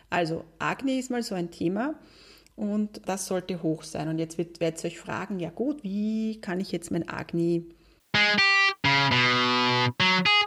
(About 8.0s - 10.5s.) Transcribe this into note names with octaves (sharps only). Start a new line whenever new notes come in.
G#3
G4
C#3
B2
F#3
G#4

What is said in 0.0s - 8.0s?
Also Agni ist mal so ein Thema und das sollte hoch sein. Und jetzt werdet ihr euch fragen, ja gut, wie kann ich jetzt mein Agni